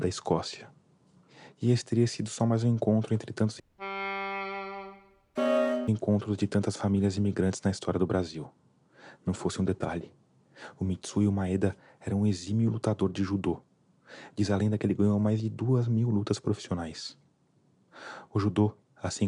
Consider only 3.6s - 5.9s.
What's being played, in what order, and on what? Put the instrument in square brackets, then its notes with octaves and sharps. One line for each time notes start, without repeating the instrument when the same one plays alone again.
[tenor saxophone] G3
[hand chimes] B3 G4 D5 [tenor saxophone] C#4 [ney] D#5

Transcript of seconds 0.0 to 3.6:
da Escócia. E esse teria sido só mais um encontro entre tantos